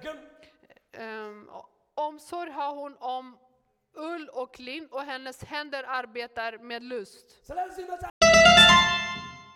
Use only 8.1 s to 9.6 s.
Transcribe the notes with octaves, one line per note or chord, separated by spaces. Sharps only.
E5
E5
F5
A5
C6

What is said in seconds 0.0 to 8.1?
Ehm, omsorg har hon om ull och lin och hennes händer arbetar med lust.